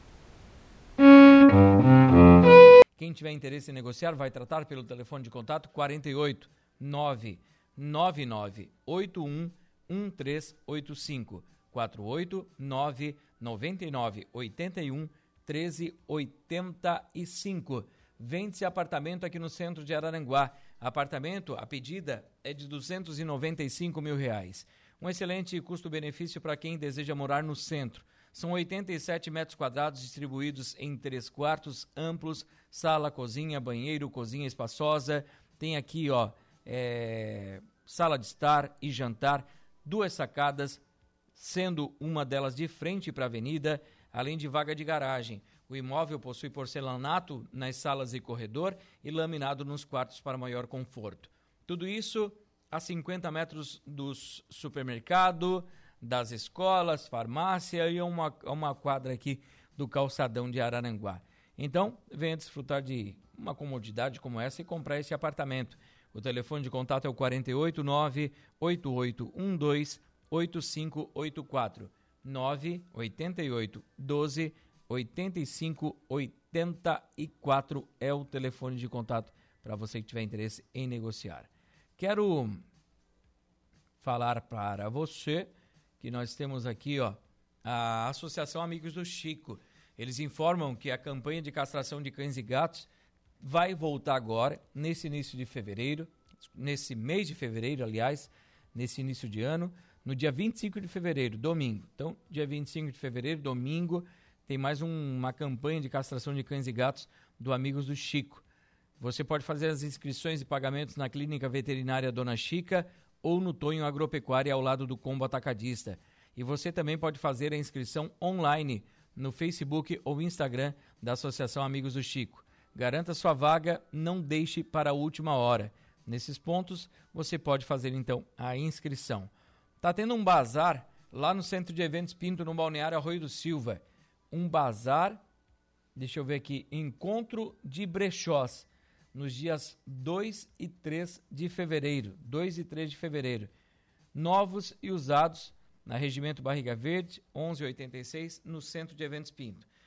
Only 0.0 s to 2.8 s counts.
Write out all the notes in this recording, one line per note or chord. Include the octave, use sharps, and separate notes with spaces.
C#4
G2
C3
F2
B4